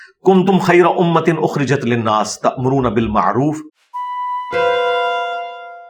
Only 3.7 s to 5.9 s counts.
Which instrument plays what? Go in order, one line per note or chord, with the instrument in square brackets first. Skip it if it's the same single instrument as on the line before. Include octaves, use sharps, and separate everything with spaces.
[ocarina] B5
[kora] B4 C5 [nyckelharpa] F5